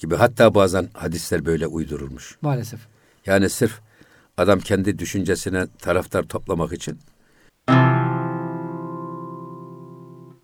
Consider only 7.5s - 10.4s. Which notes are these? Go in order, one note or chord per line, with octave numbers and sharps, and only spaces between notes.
C3 E3 F3